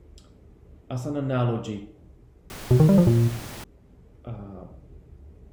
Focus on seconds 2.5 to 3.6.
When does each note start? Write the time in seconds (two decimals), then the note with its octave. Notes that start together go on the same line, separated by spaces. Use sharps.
2.71 B2
2.80 D#3
2.89 G3
2.98 F3
3.07 A#2